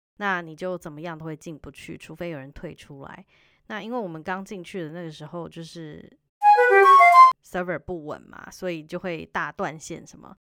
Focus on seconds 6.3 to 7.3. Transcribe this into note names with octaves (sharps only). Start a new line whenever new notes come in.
G#5
B4
G4
C#6
F5
C6